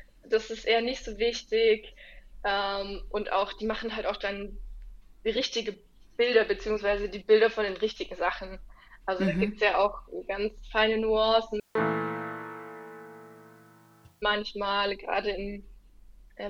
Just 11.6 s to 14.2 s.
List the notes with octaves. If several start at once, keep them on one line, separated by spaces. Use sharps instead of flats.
A#2 E3 A3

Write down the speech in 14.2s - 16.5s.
manchmal, gerade im äh,